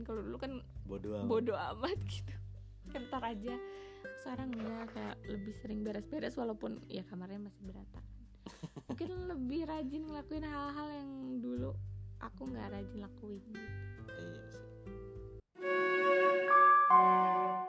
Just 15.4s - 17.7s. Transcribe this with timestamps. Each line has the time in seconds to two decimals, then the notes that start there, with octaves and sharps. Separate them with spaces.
15.60 F#4 C#5
16.48 D6 G#6
16.90 F#3 D5 F#5 C6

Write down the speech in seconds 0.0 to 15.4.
Kalau dulu kan bodoh amat. bodoh amat gitu. Kan ntar aja. Sekarang enggak kayak lebih sering beres-beres walaupun ya kamarnya masih berantakan mungkin lebih rajin ngelakuin hal-hal yang dulu aku nggak rajin lakuin. Gitu. iya sih.